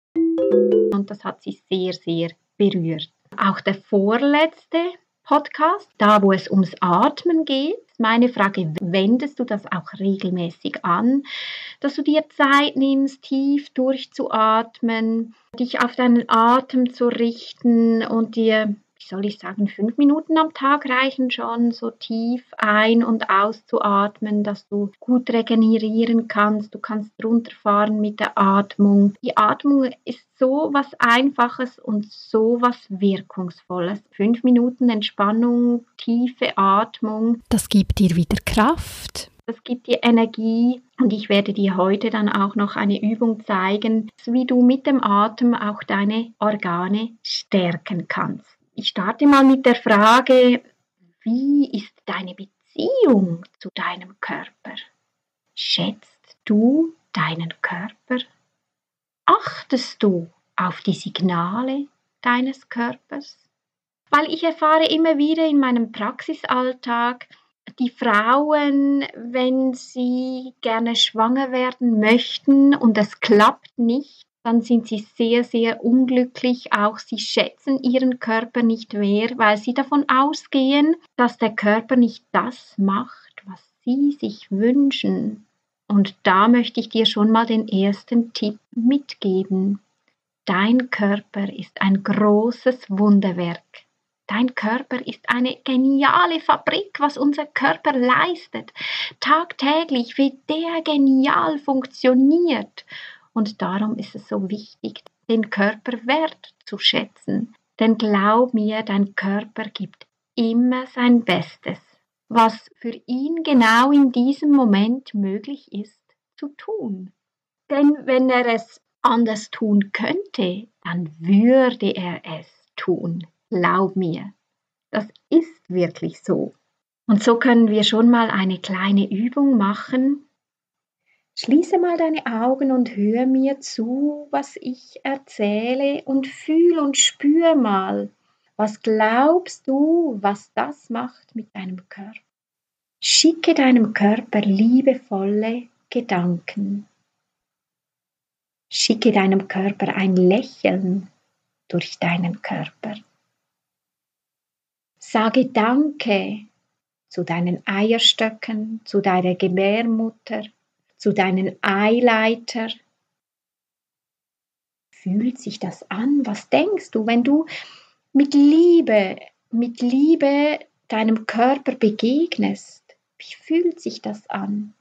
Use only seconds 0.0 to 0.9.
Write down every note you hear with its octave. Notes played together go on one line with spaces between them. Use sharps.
E4
G4 C5
G#3 F#4 B4
F4 A4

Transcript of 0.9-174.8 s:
und das hat sie sehr, sehr berührt. Auch der vorletzte Podcast, da wo es ums Atmen geht, meine Frage, wendest du das auch regelmäßig an, dass du dir Zeit nimmst, tief durchzuatmen, dich auf deinen Atem zu richten und dir wie soll ich sagen, fünf Minuten am Tag reichen schon, so tief ein- und auszuatmen, dass du gut regenerieren kannst. Du kannst runterfahren mit der Atmung. Die Atmung ist so was Einfaches und so was Wirkungsvolles. Fünf Minuten Entspannung, tiefe Atmung. Das gibt dir wieder Kraft. Das gibt dir Energie und ich werde dir heute dann auch noch eine Übung zeigen, wie du mit dem Atem auch deine Organe stärken kannst. Ich starte mal mit der Frage, wie ist deine Beziehung zu deinem Körper? Schätzt du deinen Körper? Achtest du auf die Signale deines Körpers? Weil ich erfahre immer wieder in meinem Praxisalltag, die Frauen, wenn sie gerne schwanger werden möchten und es klappt nicht, dann sind sie sehr, sehr unglücklich. Auch sie schätzen ihren Körper nicht mehr, weil sie davon ausgehen, dass der Körper nicht das macht, was sie sich wünschen. Und da möchte ich dir schon mal den ersten Tipp mitgeben. Dein Körper ist ein großes Wunderwerk. Dein Körper ist eine geniale Fabrik, was unser Körper leistet. Tagtäglich, wie der genial funktioniert. Und darum ist es so wichtig, den Körper wertzuschätzen. Denn glaub mir, dein Körper gibt immer sein Bestes, was für ihn genau in diesem Moment möglich ist zu tun. Denn wenn er es anders tun könnte, dann würde er es tun. Glaub mir, das ist wirklich so. Und so können wir schon mal eine kleine Übung machen, Schließe mal deine Augen und hör mir zu, was ich erzähle und fühl und spür mal, was glaubst du, was das macht mit deinem Körper? Schicke deinem Körper liebevolle Gedanken. Schicke deinem Körper ein Lächeln. durch deinen Körper. Sage Danke zu deinen Eierstöcken, zu deiner Gebärmutter, zu deinen Eileiter. Fühlt sich das an? Was denkst du, wenn du mit Liebe, mit Liebe deinem Körper begegnest? Wie fühlt sich das an?